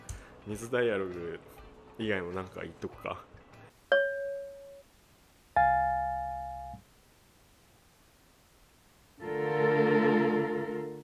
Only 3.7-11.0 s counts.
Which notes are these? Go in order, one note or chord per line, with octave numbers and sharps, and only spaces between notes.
C#5
C2 F5 G#5 A6
D3 A3 F4 A4 A#4